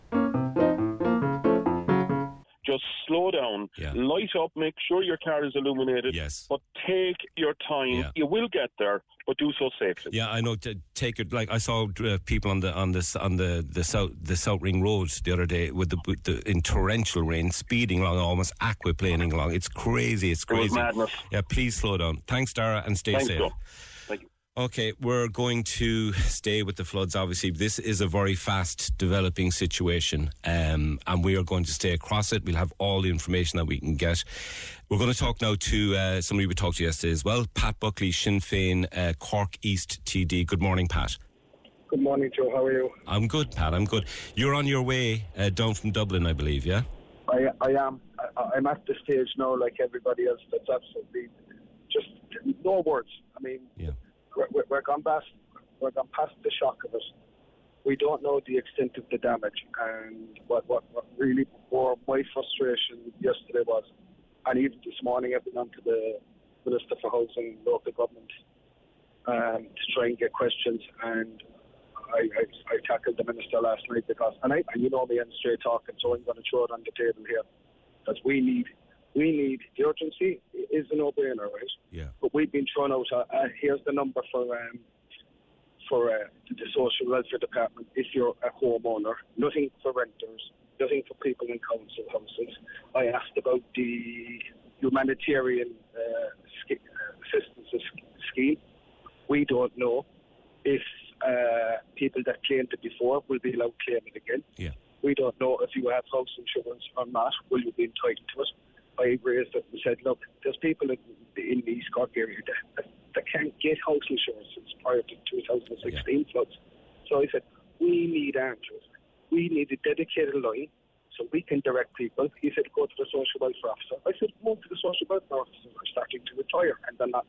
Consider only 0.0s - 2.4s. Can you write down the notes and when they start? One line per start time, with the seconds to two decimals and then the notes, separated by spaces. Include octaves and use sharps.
0.12 A#3 C#4
0.34 C3
0.56 F3 C4 D#4
0.78 A2
1.00 F3 A#3
1.22 C#3
1.44 F3 A3 C#4
1.66 F2
1.88 C#3 F#3
2.09 C#3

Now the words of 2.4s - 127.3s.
just slow down, yeah. light up, make sure your car is illuminated. Yes. But take your time. Yeah. You will get there, but do so safely. Yeah, I know. T- take it like I saw uh, people on the on this on the the south the South Ring roads the other day with the, with the in torrential rain, speeding along, almost aquaplaning along. It's crazy. It's crazy. It madness. Yeah, please slow down. Thanks, Dara, and stay Thanks, safe. Okay, we're going to stay with the floods. Obviously, this is a very fast developing situation, um, and we are going to stay across it. We'll have all the information that we can get. We're going to talk now to uh, somebody we talked to yesterday as well, Pat Buckley, Sinn Féin, uh, Cork East TD. Good morning, Pat. Good morning, Joe. How are you? I'm good, Pat. I'm good. You're on your way uh, down from Dublin, I believe, yeah? I, I am. I, I'm at the stage now, like everybody else, that's absolutely just no words. I mean, yeah we're, we're gone past we're gone past the shock of it. We don't know the extent of the damage, and what what, what really bore my frustration yesterday was, and even this morning I've been on to the Minister for Housing Local Government um, to try and get questions, and I, I, I tackled the minister last night because, and, I, and you know me, I'm straight talking, so I'm going to throw it on the table here, because we need we need the urgency is is a no-brainer, right? Yeah. But we've been thrown out. Uh, uh, here's the number for um, for uh, the social welfare department if you're a homeowner. Nothing for renters. Nothing for people in council houses. I asked about the humanitarian uh, uh, assistance scheme. We don't know if uh, people that claimed it before will be allowed to claim it again. Yeah. We don't know if you have house insurance or not. Will you be entitled to it? I raised it and said, look, there's people in, in the East Cork area that, that, that can't get house insurance since prior to 2016 floods. So I said, we need answers. We need a dedicated line so we can direct people. He said, go to the social welfare officer. I said, most of the social welfare officers are starting to retire and they're not